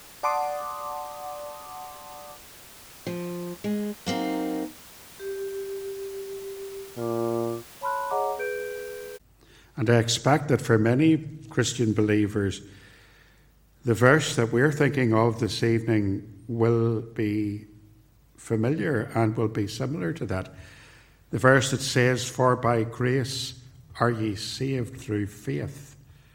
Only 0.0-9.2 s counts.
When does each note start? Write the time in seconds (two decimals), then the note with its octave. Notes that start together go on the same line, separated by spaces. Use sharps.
0.23 D5 F#5 A5 C6 D6 D#6
3.07 F3
3.64 G#3
4.06 F#3 A#3 C4 D#4
5.20 G4
6.98 A#2 F4 D6
7.81 C#5 A5 B5 C6 F6 F#6
8.11 G#4 C#5 D#5 F#5 A#5 D6
8.39 G#4 B4 G6 D7